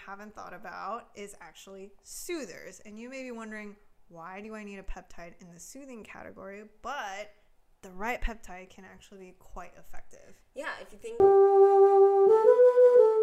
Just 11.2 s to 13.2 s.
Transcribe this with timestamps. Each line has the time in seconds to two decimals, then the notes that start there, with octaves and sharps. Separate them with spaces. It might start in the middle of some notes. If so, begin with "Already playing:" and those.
Already playing: G4
12.28 A4
12.45 B4
12.63 B4
12.81 B4
12.97 A4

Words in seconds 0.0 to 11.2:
haven't thought about is actually soothers. And you may be wondering, why do I need a peptide in the soothing category? But the right peptide can actually be quite effective. Yeah, if you think